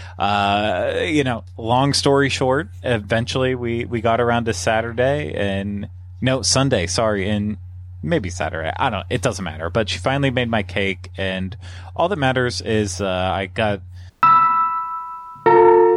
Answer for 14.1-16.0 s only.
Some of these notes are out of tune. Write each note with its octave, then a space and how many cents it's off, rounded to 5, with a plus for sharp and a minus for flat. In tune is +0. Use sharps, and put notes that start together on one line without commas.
B5 +0 E6 +0
F4 +30 A4 +35 A#5 +0